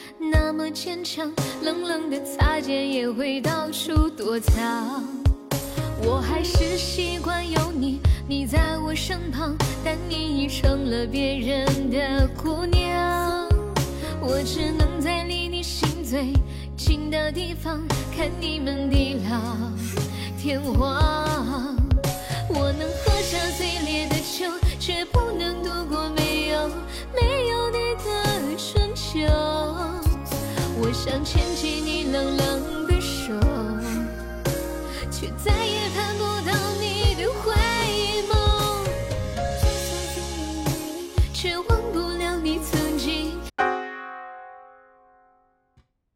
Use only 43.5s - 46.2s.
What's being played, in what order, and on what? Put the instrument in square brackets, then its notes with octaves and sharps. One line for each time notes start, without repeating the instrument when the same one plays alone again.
[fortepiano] C4 F#4 G#4 G5 F#6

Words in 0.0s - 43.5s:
那么坚强，冷冷的擦肩也会到处躲藏。我还是习惯有你，你在我身旁，但你已成了别人的姑娘。我只能在离你心最近的地方，看你们地老天荒。我能喝下最烈的酒，却不能度过没有没有你的春秋。我想牵起你冷冷的手，却再也看不到你的回眸，却忘不了你曾经